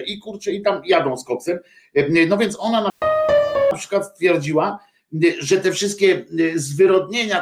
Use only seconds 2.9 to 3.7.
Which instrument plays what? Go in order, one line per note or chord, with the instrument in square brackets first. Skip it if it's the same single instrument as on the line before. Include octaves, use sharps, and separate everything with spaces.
[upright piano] D#5
D5
C#5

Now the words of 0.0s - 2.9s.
i kurczę, i tam jadą z koksem. E, no więc ona na